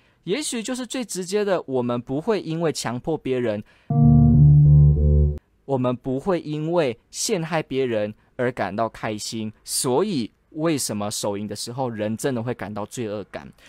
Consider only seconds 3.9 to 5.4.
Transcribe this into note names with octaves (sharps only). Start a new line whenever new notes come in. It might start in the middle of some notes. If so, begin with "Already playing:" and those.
Already playing: A#2 D3 A#3
D2
D3
D2
D2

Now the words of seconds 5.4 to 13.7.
我们不会因为陷害别人而感到开心。所以，为什么手淫的时候人真的会感到罪恶感？